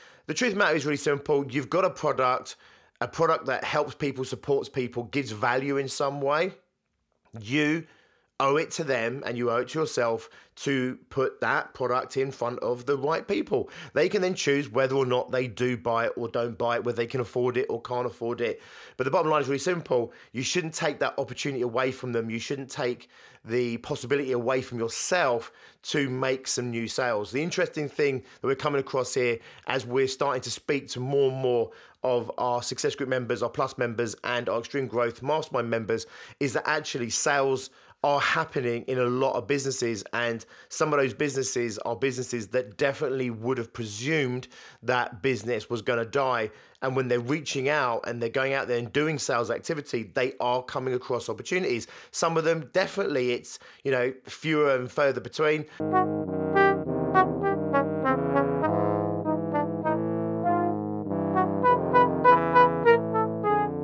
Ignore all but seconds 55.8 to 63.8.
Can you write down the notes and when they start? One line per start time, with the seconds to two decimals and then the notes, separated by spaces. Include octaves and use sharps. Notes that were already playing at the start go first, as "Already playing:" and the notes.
Already playing: G#2 D#3
55.93 F#4
56.23 F#2 D#3
56.52 G4
56.83 E2 C3 D#3
57.13 F#4
57.42 G2 D#3 G4
57.73 C#4
58.03 E2 C#3 E3 C4
58.34 C#4
58.63 G#2 E3 D#4
59.24 G#2 E3 D#4
59.53 D4
59.84 A2 E3 D#4
60.43 G#2 D#3 F4
61.04 G2 E3
61.35 F#4
61.64 F2 C3 D#3 B4
61.94 B4
62.24 E2 C#3 E3 B4
62.54 B4
62.84 A2 E3 A#4
63.14 A4
63.44 F2 D3 G#4